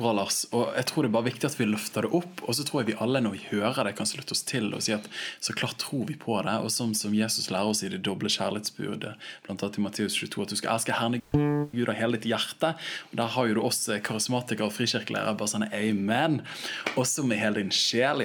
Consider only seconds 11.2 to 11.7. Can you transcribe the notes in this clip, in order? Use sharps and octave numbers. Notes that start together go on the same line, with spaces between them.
D3